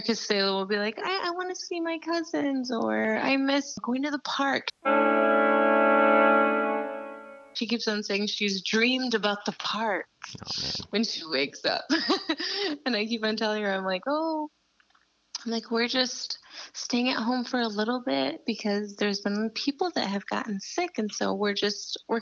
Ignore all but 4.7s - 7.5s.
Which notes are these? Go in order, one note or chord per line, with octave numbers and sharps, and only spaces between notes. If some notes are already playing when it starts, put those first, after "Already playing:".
A3 C#4 D4 E4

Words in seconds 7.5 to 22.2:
She keeps on saying she's dreamed about the park oh, when she wakes up. and I keep on telling her, I'm like, oh, I'm like, we're just staying at home for a little bit because there's been people that have gotten sick. And so we're just, we're